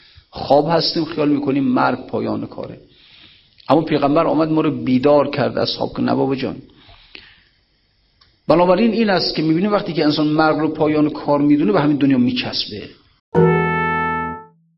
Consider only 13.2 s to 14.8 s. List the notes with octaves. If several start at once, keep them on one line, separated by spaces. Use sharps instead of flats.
E2 E3 G#3 F#4 A4 A#4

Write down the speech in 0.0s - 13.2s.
خواب هستیم خیال می‌کنیم مرگ پایان کاره. اما پیغمبر آمد ما رو بیدار کرد اصحاب که نبابا جان. بنابراین این است که می‌بینیم وقتی که انسان مرگ رو پایان کار می‌دونه به همین دنیا میچسبه.